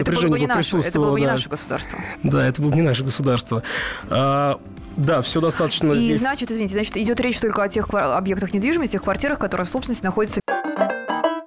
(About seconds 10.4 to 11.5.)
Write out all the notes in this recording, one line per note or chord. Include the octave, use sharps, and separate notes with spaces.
F4 G4 B4 C#5
D4 D#4
G3 C4 E5
A#3 C5
D#3 E3 A#3 D#4 B5
D#4 E4 E5 B5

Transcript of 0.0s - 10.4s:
Это бы напряжение не бы наше, это было присутствовало. бы не да. наше государство. Да, это было бы не наше государство. Да, все достаточно И здесь. значит, извините, значит, идет речь только о тех объектах недвижимости, тех квартирах, которые в собственности находятся